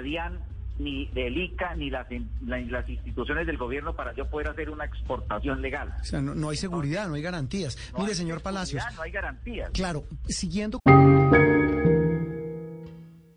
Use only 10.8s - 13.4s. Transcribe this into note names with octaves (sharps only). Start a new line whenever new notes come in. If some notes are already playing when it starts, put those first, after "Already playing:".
F#1 C#3 G4 G5 D#6 C7
D2 A#4 G#6 C#7
E3 A#4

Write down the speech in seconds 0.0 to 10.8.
DIAN ni del ICA ni las, instituciones del gobierno para yo poder hacer una exportación legal? O sea, no, no hay seguridad, no hay garantías. No Mire, hay señor Palacios, No hay garantías. Claro, siguiendo